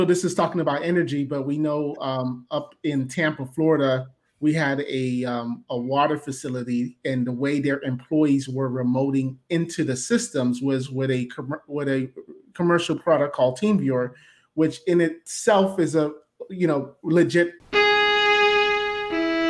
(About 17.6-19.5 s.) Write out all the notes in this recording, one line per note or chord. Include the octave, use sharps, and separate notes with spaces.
G#4
E4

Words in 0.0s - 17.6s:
this is talking about energy, but we know um, up in Tampa, Florida, we had a um, a water facility, and the way their employees were remoting into the systems was with a com- with a commercial product called TeamViewer, which in itself is a you know legit